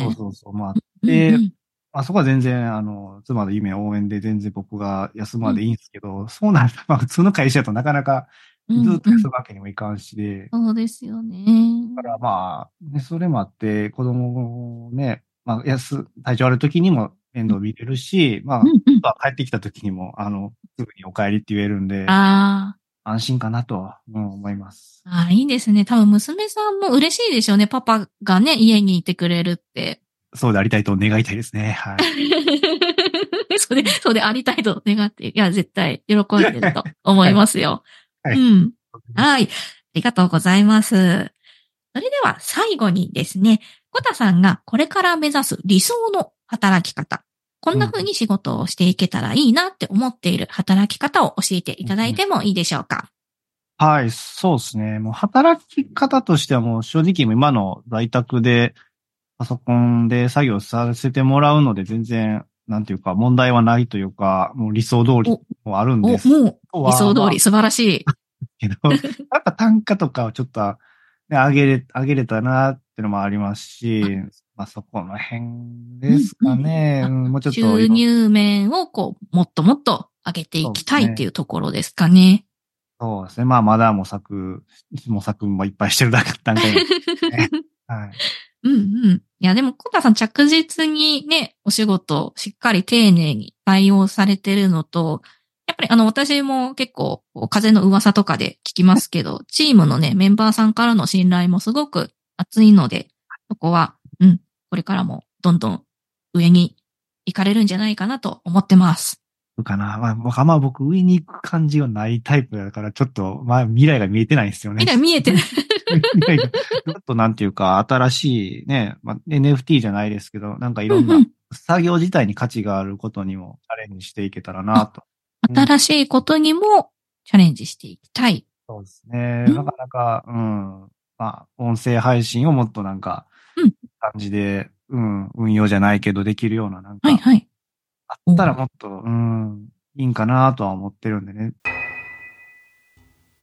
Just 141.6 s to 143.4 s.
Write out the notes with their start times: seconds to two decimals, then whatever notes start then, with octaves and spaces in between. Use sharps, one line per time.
141.65 B6 D#7